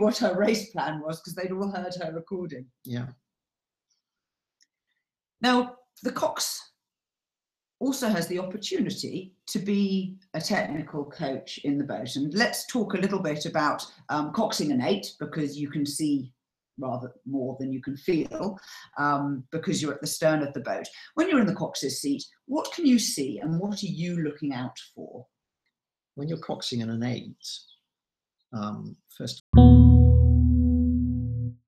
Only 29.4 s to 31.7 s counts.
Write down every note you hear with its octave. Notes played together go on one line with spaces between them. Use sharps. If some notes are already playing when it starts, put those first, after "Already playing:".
D#2 A#2 B3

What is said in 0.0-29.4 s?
what her race plan was because they'd all heard her recording. Yeah. Now, the Cox also has the opportunity to be a technical coach in the boat. And let's talk a little bit about um, coxing eight because you can see rather more than you can feel um, because you're at the stern of the boat. When you're in the cox's seat, what can you see and what are you looking out for? When you're coxing in an eight, um, first